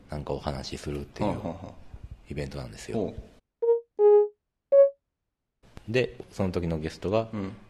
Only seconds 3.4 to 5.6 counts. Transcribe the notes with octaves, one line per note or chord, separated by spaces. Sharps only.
A#4
G#4
C#5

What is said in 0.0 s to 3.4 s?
なんかお話しするっていうイベントなんですよ。ほ